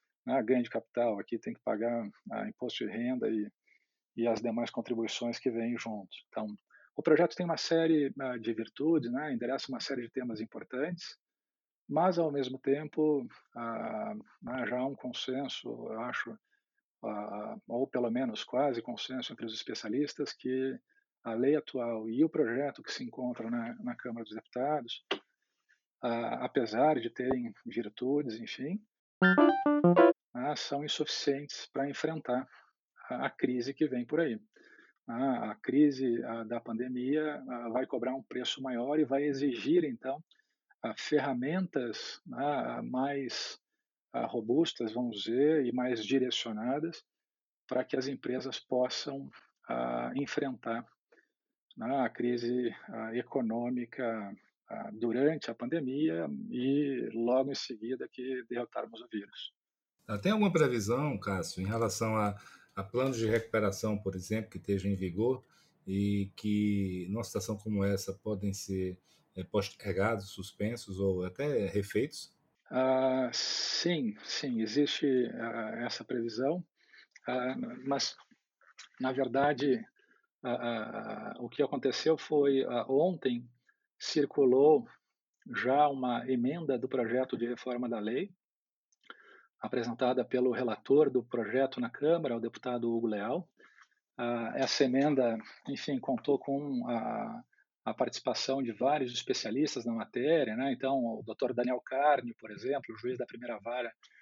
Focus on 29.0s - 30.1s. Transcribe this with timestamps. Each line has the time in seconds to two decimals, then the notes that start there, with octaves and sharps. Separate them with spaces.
29.22 F#3 F6 G6 A6
29.38 D4 E4 F4 D5
29.49 G5
29.66 D4
29.84 F3
29.96 E4 F4 B4 C#5